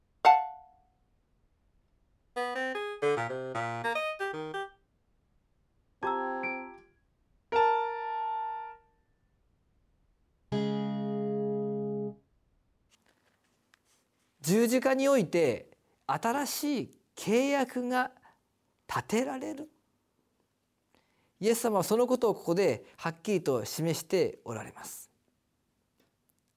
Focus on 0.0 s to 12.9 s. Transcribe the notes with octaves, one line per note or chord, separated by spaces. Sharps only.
F5 F#5 A5
B3
C4
G#4
D3
A#2
C3
A#2
A#3
D#5
G4
D#3
G4
C4 F4 G4 A5 A#5 E6 G#6
D7
A#4 A5
C#3 G#3 G#4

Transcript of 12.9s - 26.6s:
十字架において新しい契約が立てられる。イエス様はそのことをここではっきりと示しておられます。